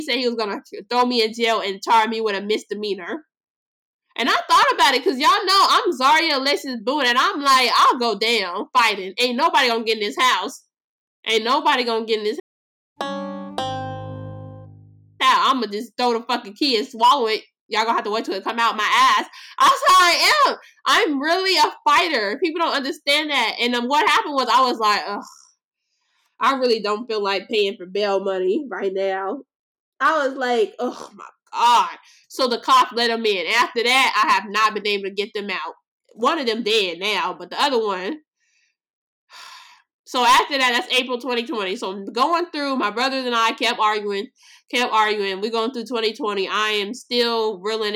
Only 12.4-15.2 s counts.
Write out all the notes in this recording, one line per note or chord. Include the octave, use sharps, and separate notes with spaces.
G3 C#4 D4
G#1 C4